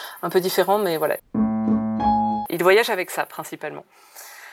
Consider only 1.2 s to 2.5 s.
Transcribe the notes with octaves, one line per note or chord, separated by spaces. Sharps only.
A2
A2
A2 G#5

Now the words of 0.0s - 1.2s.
un peu différent, mais voilà.